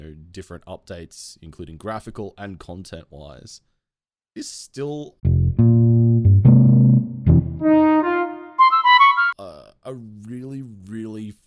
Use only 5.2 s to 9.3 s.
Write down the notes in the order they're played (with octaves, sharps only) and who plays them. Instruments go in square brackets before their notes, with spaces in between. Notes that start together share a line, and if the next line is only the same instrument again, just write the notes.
[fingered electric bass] F1
A#2
G2
C3 G#3 A#3
F1 E2 C3 E3
[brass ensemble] D#4
F4
[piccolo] C6
E6
B5
C#6
F6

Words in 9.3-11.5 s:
a, a really really